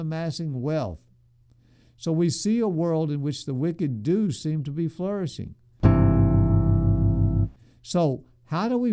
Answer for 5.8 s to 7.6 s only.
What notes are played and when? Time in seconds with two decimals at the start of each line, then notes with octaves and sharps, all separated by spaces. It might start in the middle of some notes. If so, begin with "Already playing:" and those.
5.83 G#1 G2 C3 E3